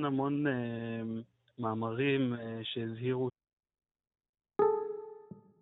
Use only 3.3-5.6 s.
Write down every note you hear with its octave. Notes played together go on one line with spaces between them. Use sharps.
G#4 A4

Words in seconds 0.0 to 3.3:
המון uh, מאמרים uh, שהזהירו